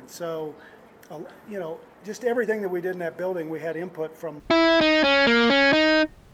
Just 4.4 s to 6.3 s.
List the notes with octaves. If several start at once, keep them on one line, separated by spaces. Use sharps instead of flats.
E4
D#4
C#4
A#3
C#4
D#4